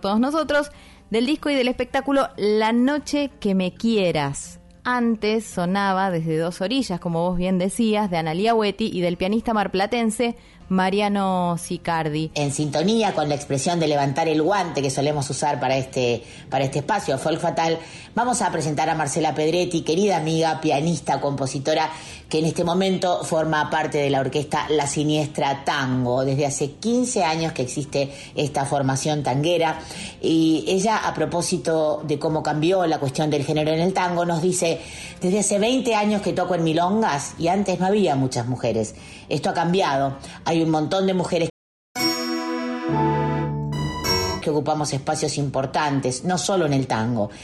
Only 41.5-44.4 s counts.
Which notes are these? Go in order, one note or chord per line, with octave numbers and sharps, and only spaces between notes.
B3 E4 F#5 C#6
D2 A4
G1 D#2 B5
F#2 E5 C#6